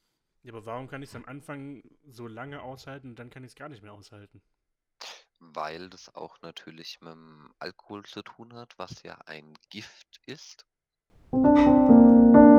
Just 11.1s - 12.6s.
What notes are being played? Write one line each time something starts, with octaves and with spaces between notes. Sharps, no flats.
C4
D4
C4
A#3
D4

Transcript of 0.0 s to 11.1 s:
Ja, aber warum kann ich es am Anfang so lange aushalten und dann kann ich es gar nicht mehr aushalten? Weil das auch natürlich mit dem Alkohol zu tun hat, was ja ein Gift ist,